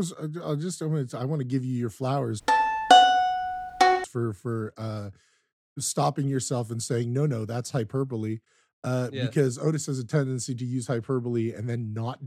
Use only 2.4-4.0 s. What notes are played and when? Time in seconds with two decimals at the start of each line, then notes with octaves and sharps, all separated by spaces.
2.48 A5
2.91 F#5
3.81 F#4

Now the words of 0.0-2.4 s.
was uh, I'll just I want to I want to give you your flowers